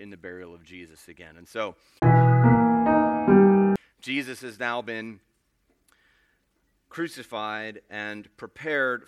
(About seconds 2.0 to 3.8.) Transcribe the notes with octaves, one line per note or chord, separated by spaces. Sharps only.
B2 E3
A#3
D#4
G3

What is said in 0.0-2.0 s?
in the burial of Jesus again. And so